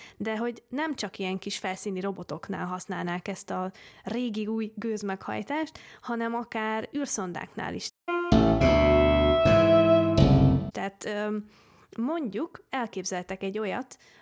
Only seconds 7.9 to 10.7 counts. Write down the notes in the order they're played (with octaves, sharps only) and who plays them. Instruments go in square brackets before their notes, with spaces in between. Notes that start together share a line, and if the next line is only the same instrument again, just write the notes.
[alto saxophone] F4
[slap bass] A1 [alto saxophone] A3
[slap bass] D2 B2 [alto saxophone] E5
[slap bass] G#2 E3
[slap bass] F#1 C2 [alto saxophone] A3